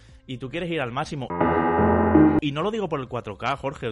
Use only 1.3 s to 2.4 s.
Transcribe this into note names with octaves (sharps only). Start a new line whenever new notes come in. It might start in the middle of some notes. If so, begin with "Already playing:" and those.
Already playing: F2
E2
F1
D#3